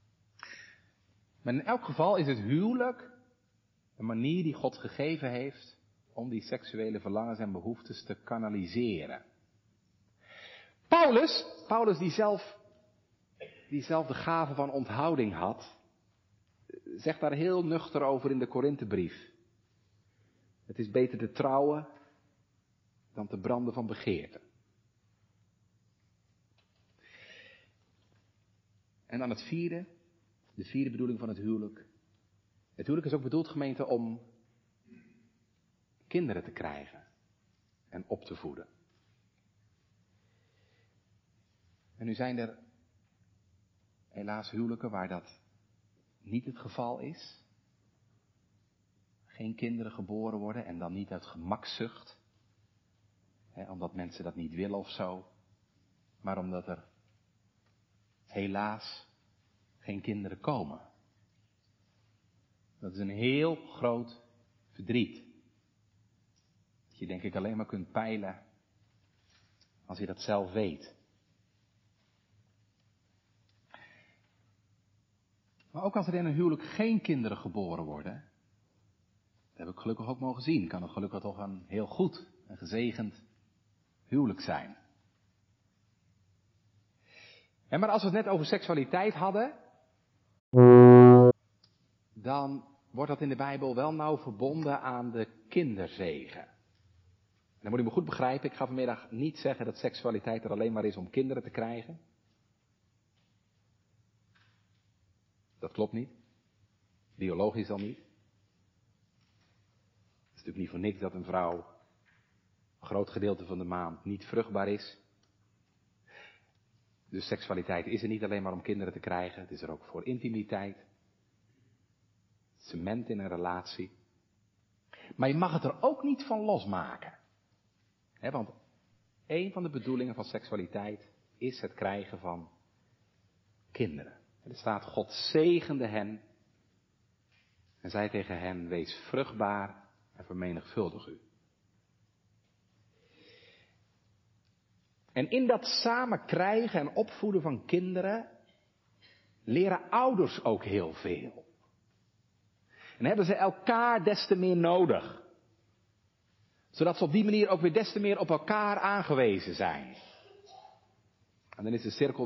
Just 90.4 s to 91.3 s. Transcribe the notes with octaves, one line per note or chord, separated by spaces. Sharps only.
B2